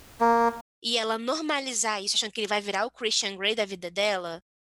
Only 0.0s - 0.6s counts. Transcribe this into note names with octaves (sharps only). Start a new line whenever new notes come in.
A#3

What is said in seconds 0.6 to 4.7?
e ela normalizar isso achando que ele vai virar o Christian Grey da vida dela,